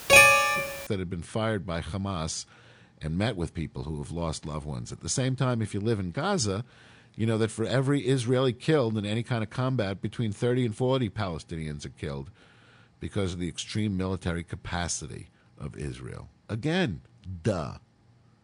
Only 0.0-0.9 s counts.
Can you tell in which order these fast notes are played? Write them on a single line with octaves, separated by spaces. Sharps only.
C#5 G#5 D5